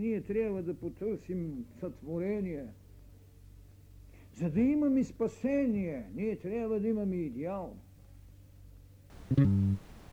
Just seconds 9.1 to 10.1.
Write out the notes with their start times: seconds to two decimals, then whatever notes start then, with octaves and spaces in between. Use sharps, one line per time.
9.31 C3
9.37 C#3
9.44 G2